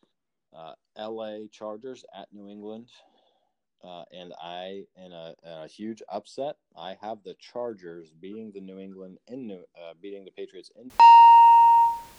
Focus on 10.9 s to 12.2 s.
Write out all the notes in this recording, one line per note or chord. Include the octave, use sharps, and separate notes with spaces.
A#5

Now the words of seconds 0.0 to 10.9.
uh, L.A. Chargers at New England, uh, and I in a, a huge upset. I have the Chargers beating the New England in New uh, beating the Patriots in